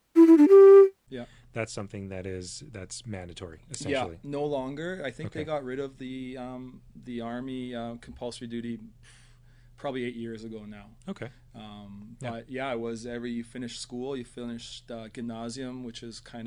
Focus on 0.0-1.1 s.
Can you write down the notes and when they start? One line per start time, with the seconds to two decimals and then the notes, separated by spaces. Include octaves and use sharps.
0.16 E4
0.27 E4
0.38 D4
0.49 G4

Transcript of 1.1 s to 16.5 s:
Yeah. That's something that is that's mandatory, essentially. Yeah, no longer. I think Okay. they got rid of the um, the army uh, compulsory duty probably eight years ago now. Okay. Um, Yeah. But yeah, it was every you finished school, you finished uh, gymnasium, which is kind